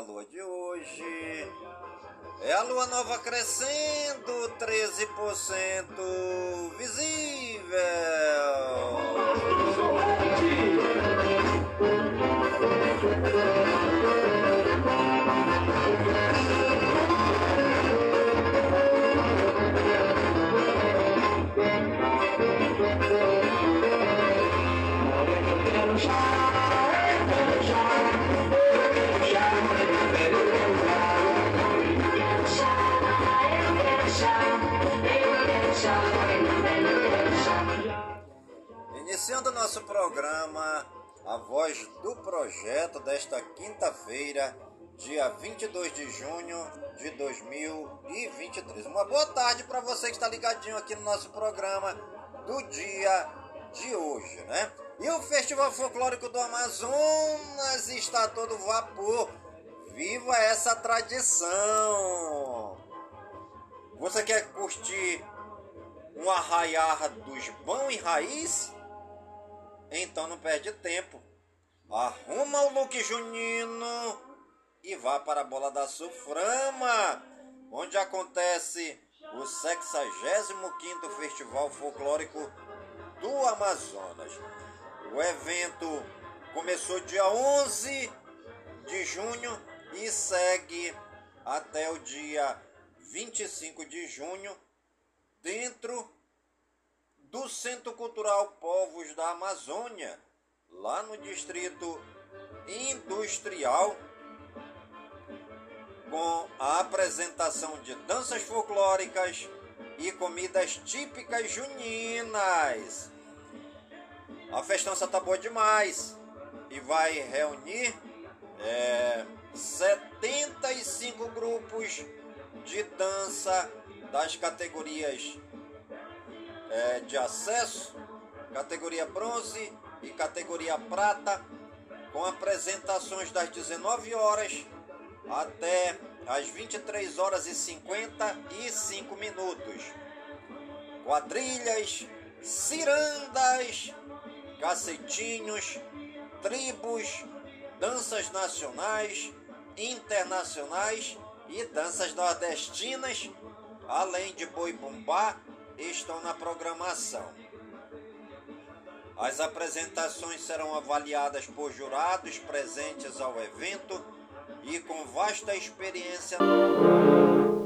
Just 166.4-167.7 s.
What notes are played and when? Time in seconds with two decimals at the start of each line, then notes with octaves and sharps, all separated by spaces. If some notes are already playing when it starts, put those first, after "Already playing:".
Already playing: G3 D4 F4 A#4 D5
166.77 D3 F3 G#3